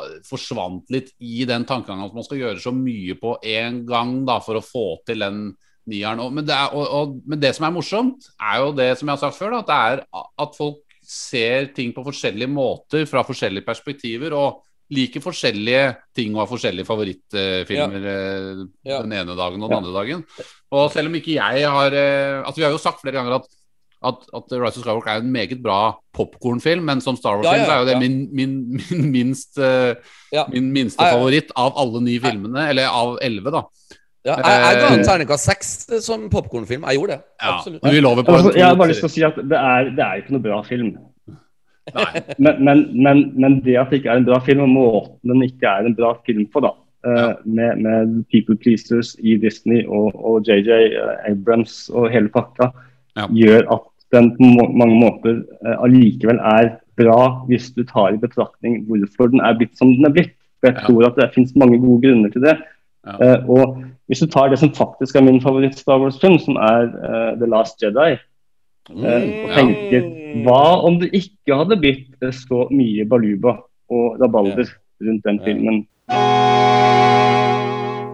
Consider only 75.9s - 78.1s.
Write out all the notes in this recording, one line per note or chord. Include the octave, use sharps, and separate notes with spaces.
B2 G#3 F#4 F#5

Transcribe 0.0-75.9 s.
forsvant litt i den tankegangen at man skal gjøre så mye på en gang da for å få til den nieren. Og, men, det og, og, men det som er morsomt, er jo det som jeg har sagt før, da, at det er at folk ser ting på forskjellige måter fra forskjellige perspektiver. og liker forskjellige ting og har forskjellige favorittfilmer ja. Ja. den ene dagen og den andre dagen. Og selv om ikke jeg har eh, Altså, vi har jo sagt flere ganger at at, at Rise of Skywalker er en meget bra popkornfilm, men som Star Wars-film Ja, ja, så er jo det min, min, min, minst, eh, Ja. min minste Ja, ja. favoritt av alle ni filmene. Eller av elleve, da. Ja, jeg, jeg ga en Eh, terningkast seks eh, som popkornfilm. Jeg gjorde det. Ja. Absolutt. Men vi lover på Altså, jeg har bare lyst til å si at det er, det er ikke noe bra film. Men, men, men, men det at det ikke er en bra film, og måten den ikke er en bra film på, da, eh, Ja. med, med people pleasers i Disney og, og JJ Abrams og hele pakka, Ja. gjør at den på mange måter eh, allikevel er bra, hvis du tar i betraktning hvorfor den er blitt som den er blitt. For jeg Ja. tror at det finnes mange gode grunner til det. Ja. Eh, og hvis du tar det som faktisk er min favoritt-Star Wars-film, som er uh, The Last Jedi, eh, og tenker hva om det ikke hadde blitt eh, så mye baluba og rabalder rundt den filmen?